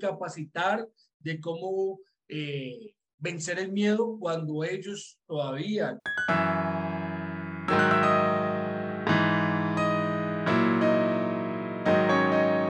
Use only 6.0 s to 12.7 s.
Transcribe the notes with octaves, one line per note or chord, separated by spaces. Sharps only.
G#6
F#6
F#2 E3 E5 E6
G#2 D#3 F#3 E6
F#6
E5 E6
D#5 D#6
G#2 E3
D#5 D#6
A#2 F#3 E4 E5
D#4 D#5
G#2 D#3 F#3 D#4 D#5
C#4 C#5
D#4 D#5